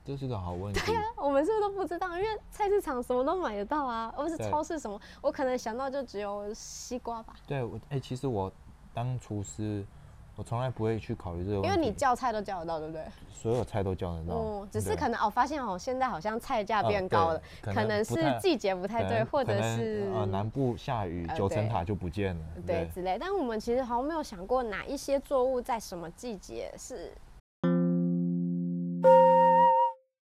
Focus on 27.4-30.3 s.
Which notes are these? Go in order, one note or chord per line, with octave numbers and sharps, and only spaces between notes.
F3 C4
C5 A#5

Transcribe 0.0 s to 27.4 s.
这是个好问题。我们是不是都不知道？因为菜市场什么都买得到啊，或是超市什么，我可能想到就只有西瓜吧。对，我哎、其实我当厨师，我从来不会去考虑这个问题，因为你叫菜都叫得到，对不对？所有菜都叫得到，嗯，只是可能哦，发现哦，现在好像菜价哦变高了，对可能是季节不太对，或者是呃南部下雨，呃九层对塔就不见了，对之类。但我们其实好像没有想过哪一些作物在什么季节是。